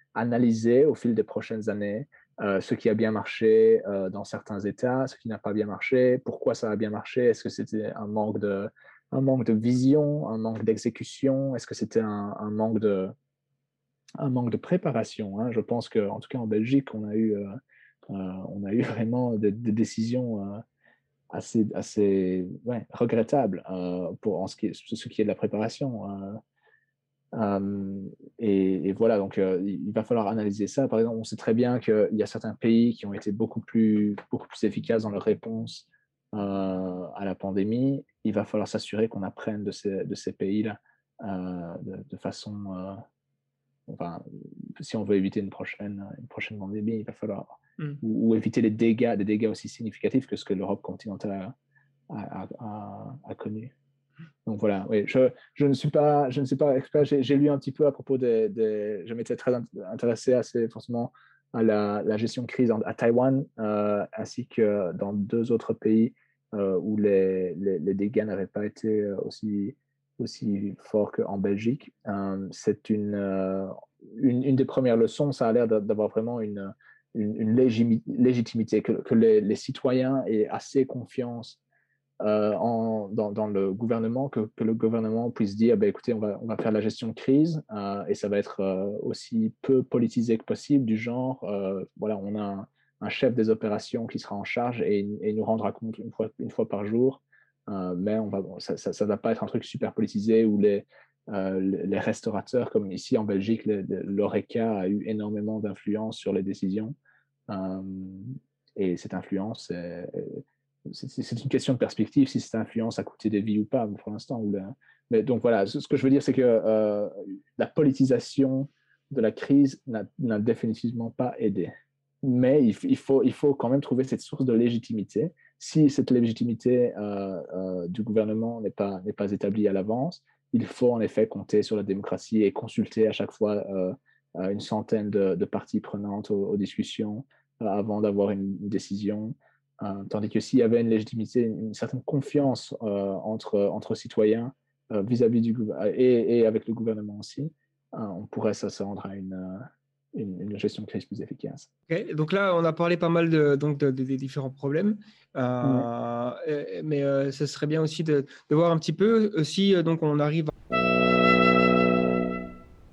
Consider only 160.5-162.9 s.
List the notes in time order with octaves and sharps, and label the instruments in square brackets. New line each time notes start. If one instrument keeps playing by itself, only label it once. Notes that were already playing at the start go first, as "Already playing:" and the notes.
[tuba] B1 [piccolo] E5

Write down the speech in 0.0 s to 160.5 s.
analyser au fil des prochaines années euh, ce qui a bien marché euh, dans certains États, ce qui n'a pas bien marché, pourquoi ça a bien marché, est-ce que c'était un manque de, un manque de vision, un manque d'exécution, est-ce que c'était un, manque de, un manque de préparation. Hein. Je pense que, en tout cas en Belgique, on a eu, euh, euh on a eu vraiment des, décisions euh, assez, assez regrettables pour en ce qui, est, ce qui est de la préparation. Et, voilà, donc il va falloir analyser ça. Par exemple, on sait très bien qu'il y a certains pays qui ont été beaucoup plus, beaucoup plus efficaces dans leur réponse à la pandémie. Il va falloir s'assurer qu'on apprenne de ces, de ces pays-là de, façon, enfin, si on veut éviter une prochaine, une prochaine pandémie, il va falloir mm. ou, ou, éviter les dégâts, des dégâts aussi significatifs que ce que l'Europe continentale a, a, a, a connu. Donc voilà, oui, je, je, ne suis pas, je ne suis pas expert. J'ai lu un petit peu à propos des, des je m'étais très intéressé assez forcément à la, la gestion de crise à Taïwan euh, ainsi que dans deux autres pays euh, où les, les, les dégâts n'avaient pas été euh, aussi aussi forts qu'en Belgique. Euh, C'est une, euh, une, une des premières leçons. Ça a l'air d'avoir vraiment une une, légitimité que, les, citoyens aient assez confiance euh, en, dans, le gouvernement, que, le gouvernement puisse dire, bah, écoutez, on va, on va faire la gestion de crise et ça va être aussi peu politisé que possible, du genre, voilà, on a un, un, chef des opérations qui sera en charge et, et nous rendra compte une fois, une fois par jour, euh, mais ça, ça va pas être un truc super politisé où les, les restaurateurs, comme ici en Belgique, l'ORECA a eu énormément d'influence sur les décisions. et cette influence est, c'est une question de perspective si cette influence a coûté des vies ou pas pour l'instant. Mais donc voilà, ce que je veux dire, c'est que euh, la politisation de la crise n'a définitivement pas aidé. Mais il, faut, il faut quand même trouver cette source de légitimité. Si cette légitimité euh, euh, du gouvernement n'est pas, pas établie à l'avance, il faut en effet compter sur la démocratie et consulter à chaque fois euh, une centaine de, de parties prenantes aux, aux discussions euh, avant d'avoir une, une décision. Euh, tandis que s'il y avait une légitimité, une certaine confiance euh, entre, entre citoyens euh, vis-à-vis du et, et avec le gouvernement aussi, on pourrait s'attendre à une, une, une, gestion de crise plus efficace. Okay. Donc là, on a parlé pas mal de, donc de, de, des différents problèmes, euh, mais euh, ce serait bien aussi de, voir un petit peu si donc on arrive